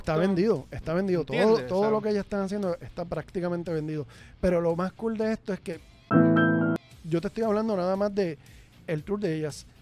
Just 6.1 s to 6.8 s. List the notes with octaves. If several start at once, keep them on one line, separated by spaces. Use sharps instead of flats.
A2 E3 B3 E6 G6
E6 G6
F6